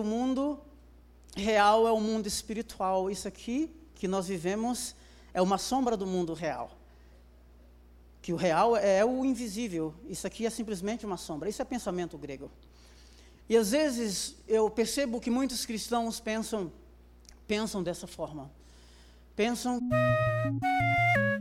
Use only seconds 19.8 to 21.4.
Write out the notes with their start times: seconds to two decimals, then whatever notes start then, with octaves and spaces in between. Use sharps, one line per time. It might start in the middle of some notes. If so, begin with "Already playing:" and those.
Already playing: B3
19.91 B2 D#5
20.09 A#2
20.26 A#2
20.44 C#4
20.62 C#4 F#5
20.80 A#2 F5
20.98 A#2
21.15 G#3 C#5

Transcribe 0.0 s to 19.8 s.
mundo real é o mundo espiritual. Isso aqui que nós vivemos é uma sombra do mundo real. Que o real é o invisível. Isso aqui é simplesmente uma sombra. Isso é pensamento grego. E às vezes eu percebo que muitos cristãos pensam pensam dessa forma. Pensam